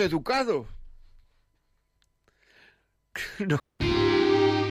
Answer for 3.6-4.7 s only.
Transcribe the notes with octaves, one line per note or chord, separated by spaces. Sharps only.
G#2 C#4 D#4 F4 G4 C6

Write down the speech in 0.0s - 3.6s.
educado. Nos